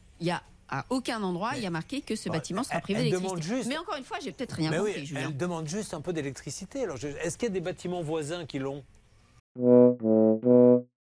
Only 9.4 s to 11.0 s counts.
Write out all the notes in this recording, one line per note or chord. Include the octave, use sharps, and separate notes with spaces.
B2
A2
B2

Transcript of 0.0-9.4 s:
il y a à aucun endroit, il y a marqué que ce bâtiment sera privé d'électricité. Mais encore une fois, j'ai peut-être rien Mais compris, oui, elle demande juste un peu d'électricité. Alors, est-ce qu'il y a des bâtiments voisins qui l'ont?